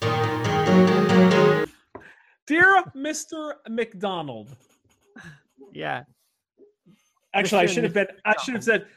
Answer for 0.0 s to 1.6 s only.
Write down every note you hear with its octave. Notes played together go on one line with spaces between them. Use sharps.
A#2 D#3
A#2
D#3 G#3
F#3 A#3
D#3 G#3
F#3 A#3
D#3 G#3